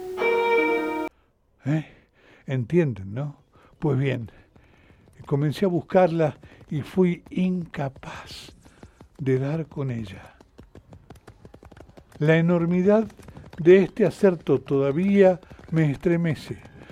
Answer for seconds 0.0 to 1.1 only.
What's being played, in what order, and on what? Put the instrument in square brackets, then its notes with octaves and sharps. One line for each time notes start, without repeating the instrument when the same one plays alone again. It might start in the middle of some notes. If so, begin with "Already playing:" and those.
Already playing: [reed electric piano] F#4
[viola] A#4
[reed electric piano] D#4
F4
D#4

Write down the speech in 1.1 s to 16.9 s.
¿Eh? ¿Entienden, no? Pues bien, comencé a buscarla y fui incapaz de dar con ella. La enormidad de este acerto todavía me estremece.